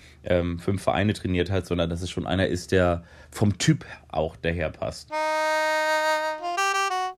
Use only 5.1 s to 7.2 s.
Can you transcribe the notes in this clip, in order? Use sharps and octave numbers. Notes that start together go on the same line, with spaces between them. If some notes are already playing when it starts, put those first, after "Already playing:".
D#4
F4
G4
G4
F#4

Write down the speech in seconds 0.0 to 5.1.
ähm, fünf Vereine trainiert hat, sondern dass es schon einer ist, der vom Typ auch daherpasst.